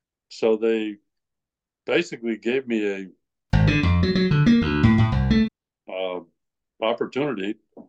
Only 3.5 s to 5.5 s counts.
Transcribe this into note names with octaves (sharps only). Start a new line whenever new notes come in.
G#1
D3
F2
F#3
F#3
D3
A#3
D2
A2
A2
C2
A3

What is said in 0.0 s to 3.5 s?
So they basically gave me